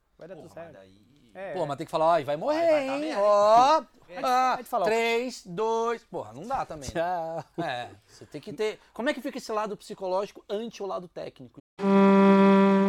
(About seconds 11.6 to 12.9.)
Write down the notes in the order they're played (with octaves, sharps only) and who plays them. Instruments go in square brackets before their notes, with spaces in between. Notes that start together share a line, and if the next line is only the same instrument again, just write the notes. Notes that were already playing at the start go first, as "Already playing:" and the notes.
[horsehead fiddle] G3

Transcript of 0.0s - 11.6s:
Vai dar Porra, tudo mas certo. daí... É, Pô, mas tem que falar, ó, e vai morrer, Vai- vai hein? Ó, ah, três, dois. Porra, não dá também. Tchau. É, você tem que ter. Como é que fica esse lado psicológico ante o lado técnico?